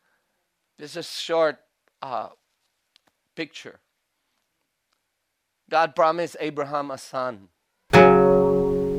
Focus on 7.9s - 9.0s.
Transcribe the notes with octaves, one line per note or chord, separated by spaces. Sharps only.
C#3 F#3 C#4